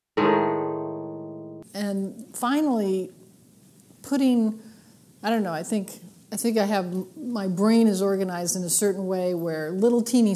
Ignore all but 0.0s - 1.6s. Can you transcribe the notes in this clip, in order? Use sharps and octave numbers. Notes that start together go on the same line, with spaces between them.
A2 D#3 G#3 A3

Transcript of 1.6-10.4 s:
And finally, putting, I don't know, I think I think I have my brain is organized in a certain way where little teeny